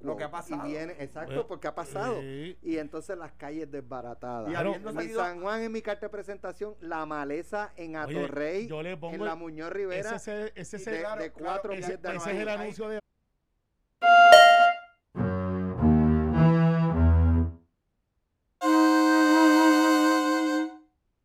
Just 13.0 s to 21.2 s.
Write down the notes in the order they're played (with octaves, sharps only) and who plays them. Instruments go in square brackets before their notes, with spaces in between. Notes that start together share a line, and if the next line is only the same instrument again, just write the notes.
[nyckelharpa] F5
[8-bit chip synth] D#5
[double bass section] F#2
D#2
E3
E2
[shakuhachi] D#4 [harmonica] C5 F#5